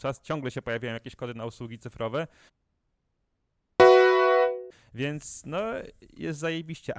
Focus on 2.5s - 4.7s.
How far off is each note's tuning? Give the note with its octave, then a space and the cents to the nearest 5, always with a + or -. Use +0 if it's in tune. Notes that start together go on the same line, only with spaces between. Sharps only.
F#4 +10 B4 +0 E5 +15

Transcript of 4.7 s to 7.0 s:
więc no jest zajebiście.